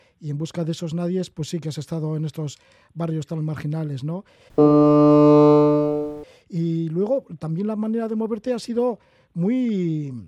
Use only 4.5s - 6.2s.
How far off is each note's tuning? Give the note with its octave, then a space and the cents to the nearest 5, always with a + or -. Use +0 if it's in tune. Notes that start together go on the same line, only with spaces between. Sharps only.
D3 +20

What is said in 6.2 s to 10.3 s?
Y luego también la manera de moverte ha sido muy